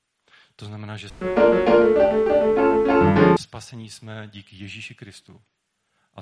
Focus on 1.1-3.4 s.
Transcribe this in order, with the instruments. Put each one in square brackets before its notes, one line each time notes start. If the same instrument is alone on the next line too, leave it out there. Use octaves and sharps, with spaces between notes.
[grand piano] F#3
A#3 D4 F4 A#4
F#3
A#3 D4 F4 A#4
A3
D4 G4
A3
D4 G4
A3
C#4 F4 A4
A3
C#4 F4 A4
G2
D3 F3 G#3 C#4